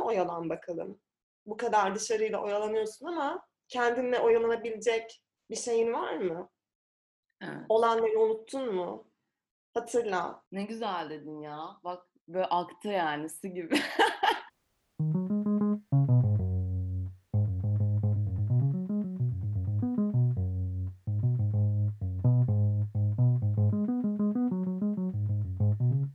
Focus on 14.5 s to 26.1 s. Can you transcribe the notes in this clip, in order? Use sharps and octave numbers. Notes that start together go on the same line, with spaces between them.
D#3
F#3
G#3
G#3
G#3
C#3
B2
G#2
F#2
G#2
F#2
G#2
G#2
G#2
G#2
F#2
G#2
B2
C#3
F#3
G#3
F#3
B2
F#2
G#2
F#2
G#2
B3
G#3
B2
F#2
G#2
B2
G#2
G#2
F#2
B2
G#2
G#2
B2
G#2
G#2
G#3
B3
G#3
G#3
B3
F#3
F#3
G#3
F#3
G#2
G#2
F#2
G#2
B2
C#3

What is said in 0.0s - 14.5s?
oyalan bakalım. Bu kadar dışarıyla oyalanıyorsun ama kendinle oyalanabilecek bir şeyin var mı? Evet. Olanları unuttun mu? Hatırla. Ne güzel dedin ya. Bak böyle aktı yani su gibi.